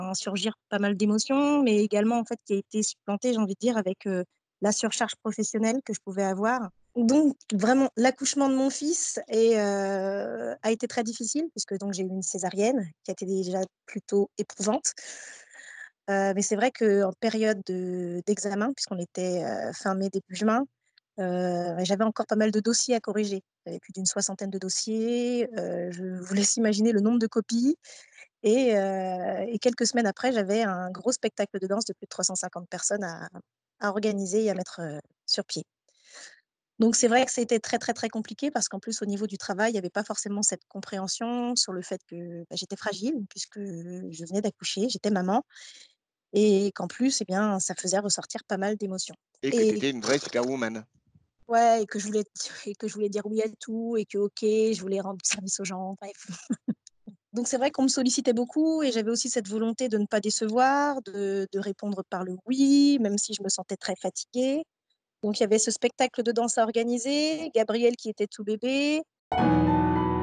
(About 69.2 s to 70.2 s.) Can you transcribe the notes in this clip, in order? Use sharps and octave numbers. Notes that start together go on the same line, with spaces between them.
F#5
E2 B2 F#3 B3 D#4 G#5
A5
B5